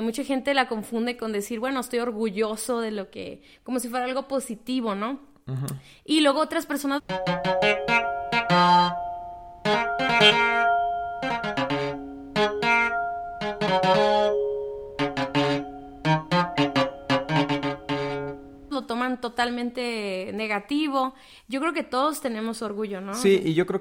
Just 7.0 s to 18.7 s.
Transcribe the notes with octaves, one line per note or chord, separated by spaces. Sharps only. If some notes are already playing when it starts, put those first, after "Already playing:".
F#3
F3
F#3
G#3
A#3
A#3
F3
G#3
A#3
C4
A#3
G#3
A#3
C4
A#3
G#3
C3
C#3
G#3
A#3
G#3
G#3
F#3
F#3
G#3
C#3
C3
C#3
D#3
F3
C#3
C3
C3
D#3
C#3
C#3
C#3
C#3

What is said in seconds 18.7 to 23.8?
lo toman totalmente negativo. Yo creo que todos tenemos orgullo, ¿no? Sí, y yo creo